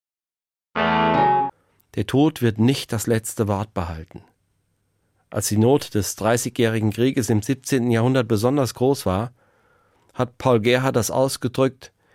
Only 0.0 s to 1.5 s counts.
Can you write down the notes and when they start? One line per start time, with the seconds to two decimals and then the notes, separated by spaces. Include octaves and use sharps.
0.75 E2 A3
1.14 C#3 F#3